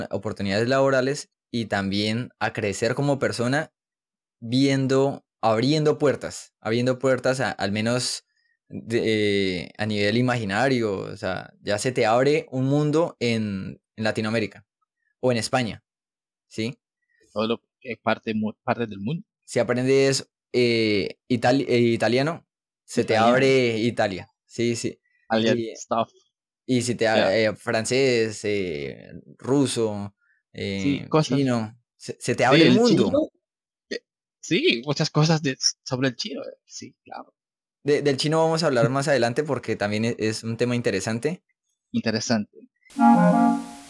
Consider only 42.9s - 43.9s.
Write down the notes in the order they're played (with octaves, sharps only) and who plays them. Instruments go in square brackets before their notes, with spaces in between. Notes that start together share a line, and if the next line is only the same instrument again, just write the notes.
[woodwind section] A#3 C#4
F3 G#3
A#3 C#4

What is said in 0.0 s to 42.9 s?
oportunidades laborales y también a crecer como persona viendo, abriendo puertas, abriendo puertas al menos a nivel imaginario, o sea, ya se te abre un mundo en, Latinoamérica o en España, ¿sí? Todo lo que parte, parte del mundo. Si aprendes eh, eh, italiano, se te abre Italia, sí, sí. Y, y si te yeah. francés, eh, ruso, chino, se, te abre el, mundo. sí, muchas cosas sobre el chino, sí, claro del chino vamos a hablar más adelante porque también e, es un tema interesante. Interesante.